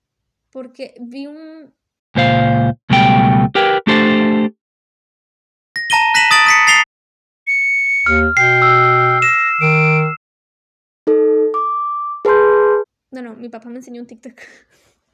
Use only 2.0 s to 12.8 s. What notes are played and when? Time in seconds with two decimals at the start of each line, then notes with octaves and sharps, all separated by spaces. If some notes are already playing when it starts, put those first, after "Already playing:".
2.15 C#2 A#2 C5 F5
2.90 C#2 B2 F#3 G3 A3 G5
3.55 G4 A#4 B4 G5
3.87 A3 D4 G4 A4 C5
5.76 A#6
5.90 A5 A#5 A#6 D#7 G7
6.14 F#6 A#6 B6 D#7 E7 F#7
6.31 D#6 A6 D7 F#7
6.47 D#6 B6 C#7
6.67 A6 C7 F7 G7
7.47 C#7
8.06 D#2 F6
8.37 B2 G5 C7
8.62 E6
9.22 A#6 E7
9.61 D#3 D7
11.07 D#4 A4
11.54 D6
12.25 G#4 B4 A5 C6 G6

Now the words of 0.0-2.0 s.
Porque vi un...